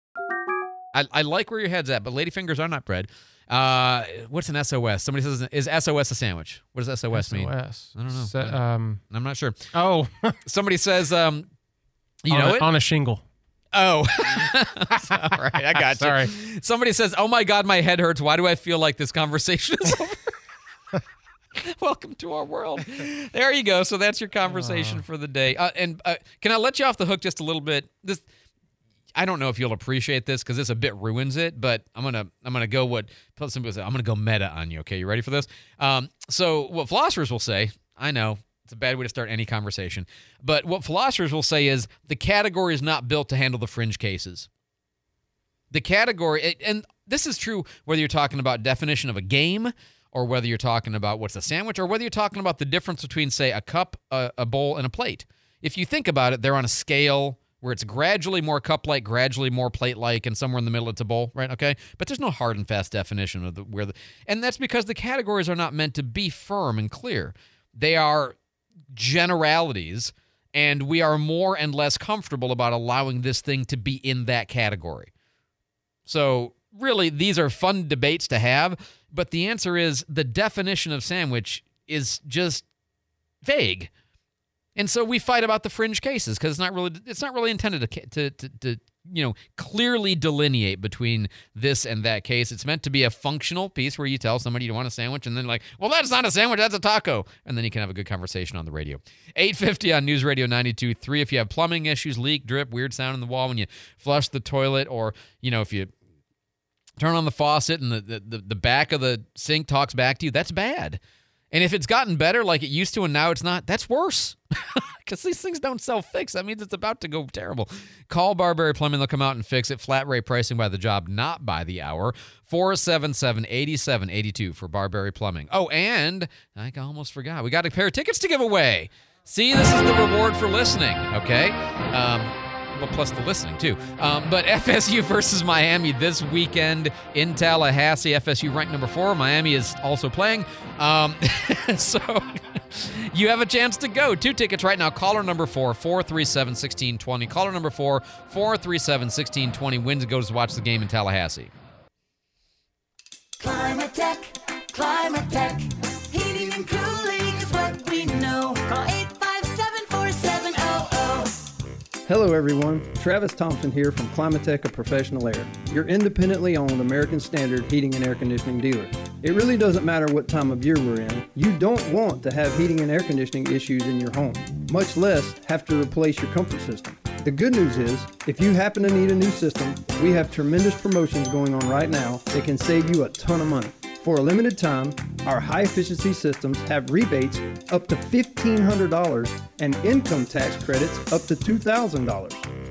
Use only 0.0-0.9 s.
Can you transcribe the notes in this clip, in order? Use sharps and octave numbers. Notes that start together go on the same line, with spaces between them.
G4 F5 F6
F4 F#5 D6 G6 A#6
F#4 G#5 D6 D#6 G#6 D7
F#5